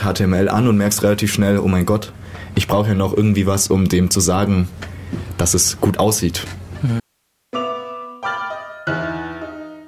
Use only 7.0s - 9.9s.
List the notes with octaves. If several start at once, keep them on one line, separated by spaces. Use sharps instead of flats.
B3 E5 D6 F7
G5 B5 D6 F6 A6 F#7
D#5
E2 D#4 E4 F6 F#6
D#4